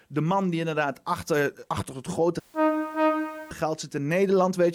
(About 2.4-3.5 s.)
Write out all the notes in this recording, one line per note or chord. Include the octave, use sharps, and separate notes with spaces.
D#4
D#4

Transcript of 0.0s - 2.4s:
de man die inderdaad achter, achter het grote